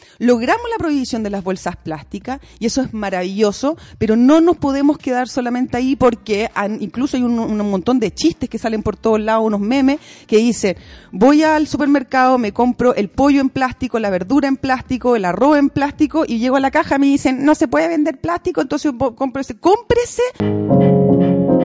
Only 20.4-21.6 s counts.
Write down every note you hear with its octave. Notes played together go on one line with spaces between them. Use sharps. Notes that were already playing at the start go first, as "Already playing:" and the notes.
Already playing: G#2 D#3 G#3
F#2 C#3 G#3 C4
F#2 C#3 F3 G#3 C#4
F3 C4 D#4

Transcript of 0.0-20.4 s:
Logramos la prohibición de las bolsas plásticas y eso es maravilloso, pero no nos podemos quedar solamente ahí porque han- incluso hay un, un montón de chistes que salen por todos lados, unos memes que dicen, voy al supermercado, me compro el pollo en plástico, la verdura en plástico, el arroz en plástico y llego a la caja, me dicen, no se puede vender plástico, entonces cómprese,